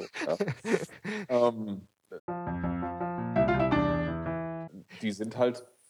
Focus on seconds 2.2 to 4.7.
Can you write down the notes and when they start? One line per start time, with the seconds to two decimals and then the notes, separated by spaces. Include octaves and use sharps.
2.28 F3
2.47 F2
2.64 F2
2.82 F3
3.00 F3
3.18 A#2
3.36 C2 E4 E5
3.48 F4 F5
3.54 C2
3.59 E4 E5
3.71 E2 D4 D5
3.89 E2
4.07 E3
4.26 E3